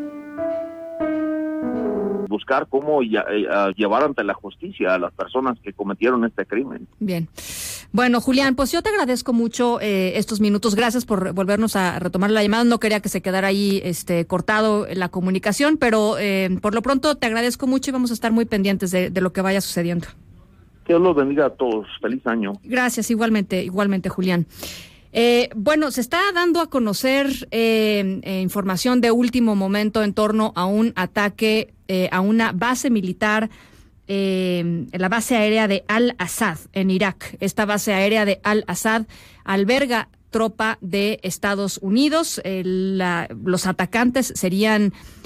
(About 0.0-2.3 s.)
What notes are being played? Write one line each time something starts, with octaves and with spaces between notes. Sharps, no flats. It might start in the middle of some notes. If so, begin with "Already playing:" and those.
Already playing: D4
E4
D#4
B3
A3
G#3
G3